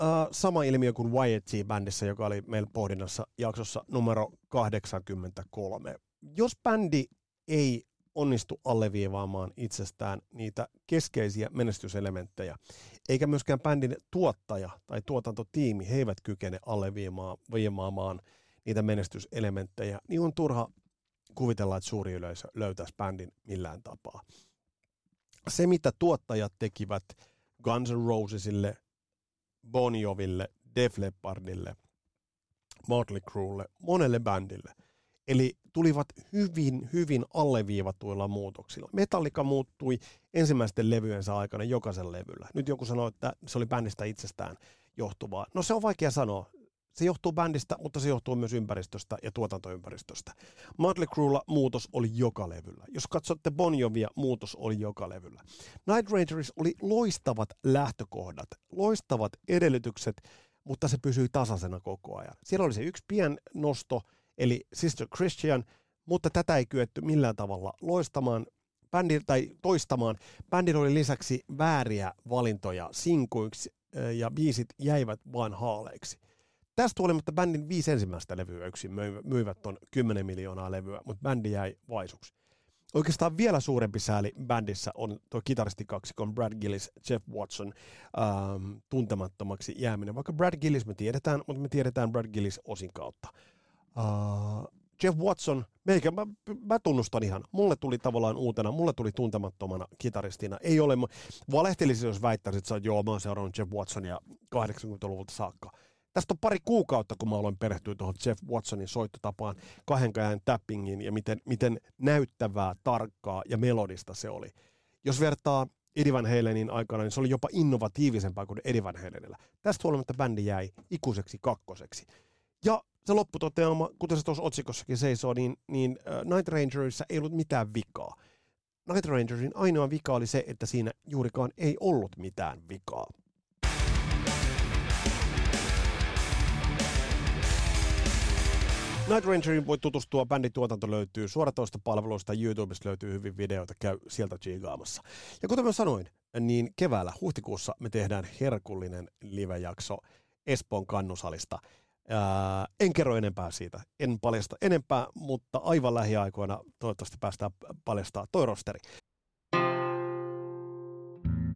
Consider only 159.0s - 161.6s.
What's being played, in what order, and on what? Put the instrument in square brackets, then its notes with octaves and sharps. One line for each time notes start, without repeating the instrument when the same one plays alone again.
[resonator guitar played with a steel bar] C3 F3
[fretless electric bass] E2 A2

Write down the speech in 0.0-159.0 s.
uh, sama ilmiö kuin YT-bändissä, joka oli meillä pohdinnassa jaksossa numero 83. Jos bändi ei onnistu alleviivaamaan itsestään niitä keskeisiä menestyselementtejä, eikä myöskään bändin tuottaja tai tuotantotiimi, he eivät kykene alleviivaamaan niitä menestyselementtejä, niin on turha kuvitella, että suuri yleisö löytäisi bändin millään tapaa. Se, mitä tuottajat tekivät– Guns N' Rosesille, Bon Joville, Def Leppardille, Motley Cruelle, monelle bändille. Eli tulivat hyvin, hyvin alleviivatuilla muutoksilla. Metallica muuttui ensimmäisten levyjensä aikana jokaisen levyllä. Nyt joku sanoi, että se oli bändistä itsestään johtuvaa. No se on vaikea sanoa. Se johtuu bändistä, mutta se johtuu myös ympäristöstä ja tuotantoympäristöstä. Motley Cruella muutos oli joka levyllä. Jos katsotte Bon Jovia, muutos oli joka levyllä. Night Rangers oli loistavat lähtökohdat, loistavat edellytykset, mutta se pysyi tasaisena koko ajan. Siellä oli se yksi pien nosto, eli Sister Christian, mutta tätä ei kyetty millään tavalla loistamaan. bändi, tai toistamaan. Bändillä oli lisäksi vääriä valintoja sinkuiksi ja biisit jäivät vain haaleiksi. Tästä huolimatta bändin viisi ensimmäistä levyä yksin myivät ton 10 miljoonaa levyä, mutta bändi jäi vaisuksi. Oikeastaan vielä suurempi sääli bändissä on tuo kitaristikaksikon Brad Gillis, Jeff Watson ähm, tuntemattomaksi jääminen. Vaikka Brad Gillis me tiedetään, mutta me tiedetään Brad Gillis osin kautta. Uh, Jeff Watson, meikä, mä, mä tunnustan ihan, mulle tuli tavallaan uutena, mulle tuli tuntemattomana kitaristina. Ei ole, valehtelisin jos väittäisin, että sä joo, mä oon seurannut Jeff Watsonia 80-luvulta saakka. Tästä on pari kuukautta, kun mä aloin perehtyä tuohon Jeff Watsonin soittotapaan, kahden käden tappingin ja miten, miten näyttävää, tarkkaa ja melodista se oli. Jos vertaa Eddie Van Halenin aikana, niin se oli jopa innovatiivisempaa kuin Eddie Van Halenilla. Tästä huolimatta bändi jäi ikuiseksi kakkoseksi. Ja se lopputoteama, kuten se tuossa otsikossakin seisoo, niin, niin uh, Night Rangerissa ei ollut mitään vikaa. Night Rangerin ainoa vika oli se, että siinä juurikaan ei ollut mitään vikaa. Night Rangerin voi tutustua, bändin tuotanto löytyy suoratoista palveluista, YouTubesta löytyy hyvin videoita, käy sieltä chigaamassa. Ja kuten mä sanoin, niin keväällä huhtikuussa me tehdään herkullinen live-jakso Espoon kannusalista. Ää, en kerro enempää siitä, en paljasta enempää, mutta aivan lähiaikoina toivottavasti päästään paljastaa toi rosteri.